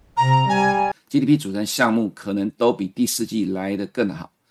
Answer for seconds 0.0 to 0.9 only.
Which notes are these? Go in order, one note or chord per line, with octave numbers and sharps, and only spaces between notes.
C3 A#5
G3 G#5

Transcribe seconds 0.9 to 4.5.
GDP 组成项目可能都比第四季来的更好，